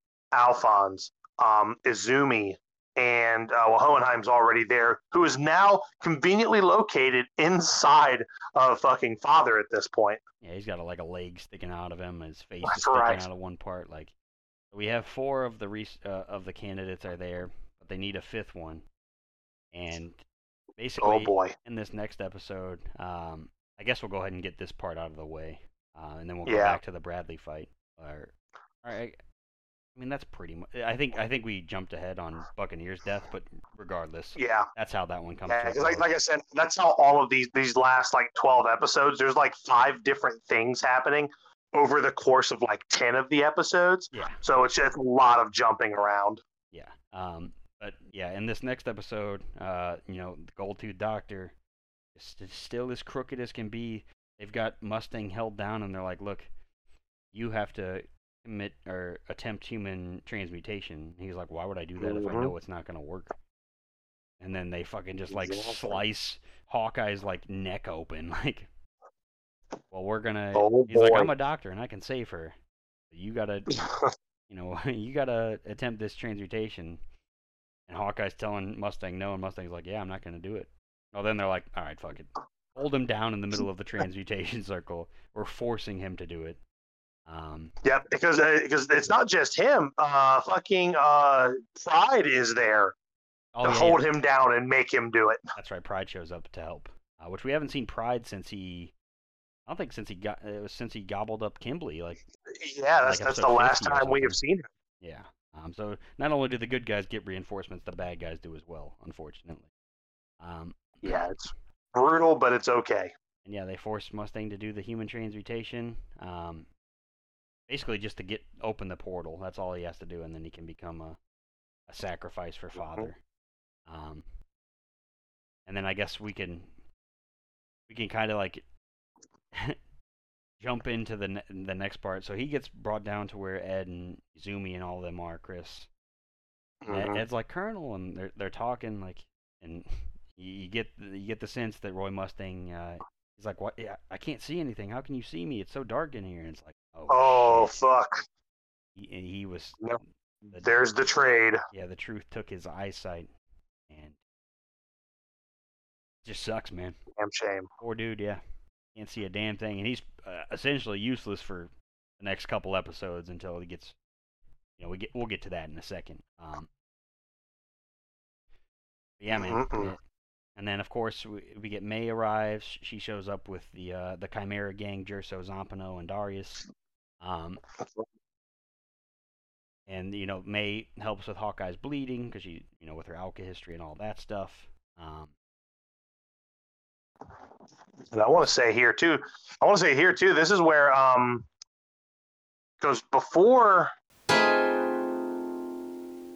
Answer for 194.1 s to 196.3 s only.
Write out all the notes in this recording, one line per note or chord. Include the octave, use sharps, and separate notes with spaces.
A3 C4 D#4 F4 G#4 B4